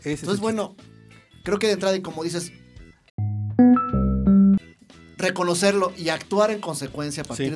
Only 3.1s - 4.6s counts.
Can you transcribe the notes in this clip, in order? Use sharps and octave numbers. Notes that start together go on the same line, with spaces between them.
G#2
B3
E6
C2
G3